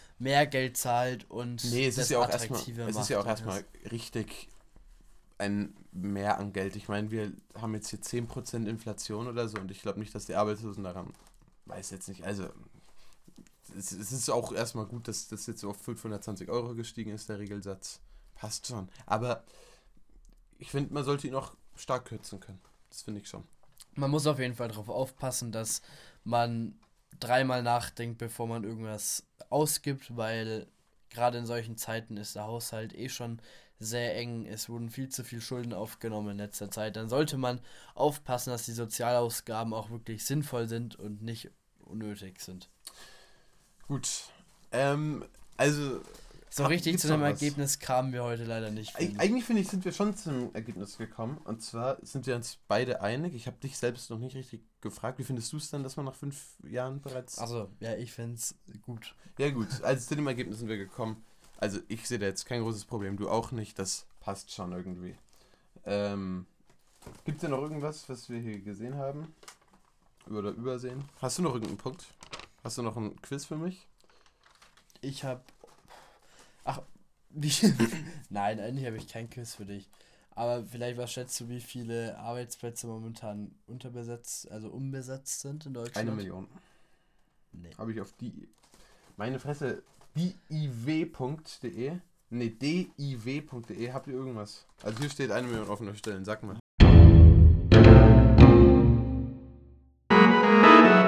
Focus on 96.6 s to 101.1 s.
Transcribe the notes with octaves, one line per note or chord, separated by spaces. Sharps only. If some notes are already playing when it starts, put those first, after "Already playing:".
D#1 G#1 E2
F2 A2 C#3
B1 A2 C3
C#2 A#2 C4
F#3 G#3 A#3 B5
B4
G#3 A#3
A#3 D#4 E4 G#4 A4 B4
F#3 E5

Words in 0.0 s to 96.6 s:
mehr Geld zahlt und nee, es ist ja auch erstmal, es ist ja auch erstmal richtig ein Mehr an Geld. Ich meine, wir haben jetzt hier 10% Inflation oder so und ich glaube nicht, dass die Arbeitslosen daran, weiß jetzt nicht, also es, es ist auch erstmal gut, dass das jetzt auf 520 Euro gestiegen ist, der Regelsatz. Passt schon. Aber ich finde, man sollte ihn auch stark kürzen können. Das finde ich schon. Man muss auf jeden Fall darauf aufpassen, dass man dreimal nachdenkt, bevor man irgendwas ausgibt, weil gerade in solchen Zeiten ist der Haushalt eh schon sehr eng. Es wurden viel zu viel Schulden aufgenommen in letzter Zeit. Dann sollte man aufpassen, dass die Sozialausgaben auch wirklich sinnvoll sind und nicht unnötig sind. Gut. Ähm, also so richtig zu dem Ergebnis kamen wir heute leider nicht. Find Eigentlich finde ich, sind wir schon zum Ergebnis gekommen. Und zwar sind wir uns beide einig. Ich habe dich selbst noch nicht richtig gefragt. Wie findest du es denn, dass man nach fünf Jahren bereits. Also, ja, ich finde es gut. Ja, gut. Also zu dem Ergebnis sind wir gekommen. Also, ich sehe da jetzt kein großes Problem. Du auch nicht. Das passt schon irgendwie. Ähm, Gibt es denn noch irgendwas, was wir hier gesehen haben? Oder übersehen? Hast du noch irgendeinen Punkt? Hast du noch ein Quiz für mich? Ich habe Ach, wie. Nein, eigentlich habe ich kein Quiz für dich. Aber vielleicht, was schätzt du, wie viele Arbeitsplätze momentan unterbesetzt, also umbesetzt sind in Deutschland? Eine Million. Nee. Habe ich auf die. Meine Fresse, diw.de. Ne, diw.de. Habt ihr irgendwas? Also hier steht eine Million offene Stellen, sag mal.